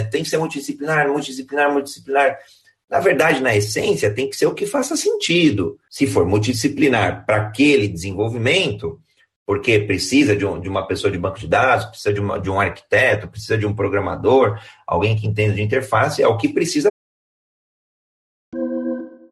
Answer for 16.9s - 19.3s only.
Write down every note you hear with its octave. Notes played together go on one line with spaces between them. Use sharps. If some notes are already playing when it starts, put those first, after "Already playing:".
B3 E4 C5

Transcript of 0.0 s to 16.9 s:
Tem que ser multidisciplinar, multidisciplinar, multidisciplinar. Na verdade, na essência, tem que ser o que faça sentido. Se for multidisciplinar para aquele desenvolvimento, porque precisa de, um, de, uma pessoa de banco de dados, precisa de, uma, de, um arquiteto, precisa de um programador, alguém que entenda de interface, é o que precisa